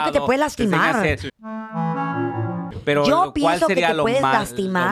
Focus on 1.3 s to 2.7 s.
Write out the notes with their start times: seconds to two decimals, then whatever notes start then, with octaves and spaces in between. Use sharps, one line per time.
1.42 A3
1.73 E3
1.95 C#4
2.14 A#2
2.32 A2
2.47 F3